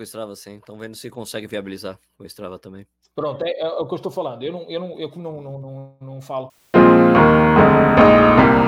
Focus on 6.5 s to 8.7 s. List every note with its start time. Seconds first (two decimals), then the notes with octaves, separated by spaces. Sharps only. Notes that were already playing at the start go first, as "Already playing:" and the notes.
6.74 A#2 F3 G#3 C4 F4
7.15 D#2 D#3 A#3
7.56 F1 F2 D3 G#3
7.97 A#1 A#2 G#3 D#4
8.37 C2 C3 G3 A#3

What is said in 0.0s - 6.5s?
com o Strava, sim. Estão vendo se consegue viabilizar o Strava também. Pronto, é, é, o que eu estou falando. Eu não, eu não, eu não, não, não, não falo